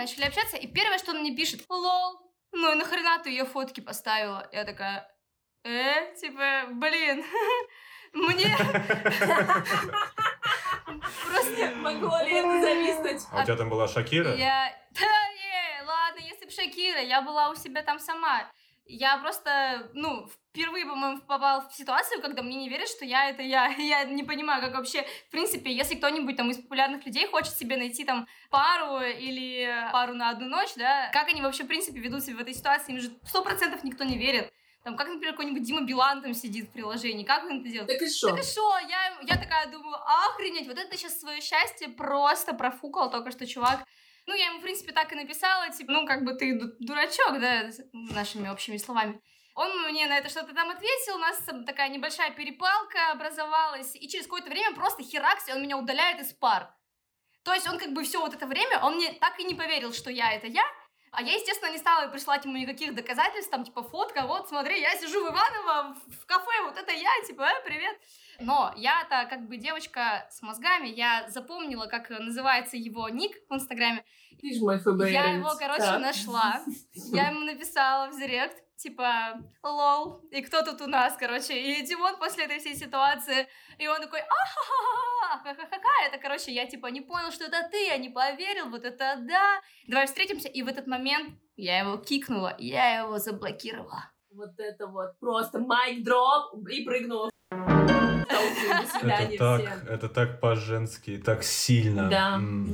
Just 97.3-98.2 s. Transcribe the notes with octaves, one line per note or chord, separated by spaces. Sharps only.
F#3
B1 D#3 G3 D4 D#4
A#3 C#5 G6
A1